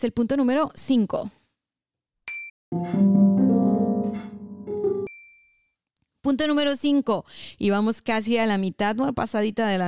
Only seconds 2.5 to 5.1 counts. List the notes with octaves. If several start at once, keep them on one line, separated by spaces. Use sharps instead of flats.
F3
G3
G3
C4
A#3
G#3
A#3
G#4
G4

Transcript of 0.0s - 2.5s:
el punto número cinco.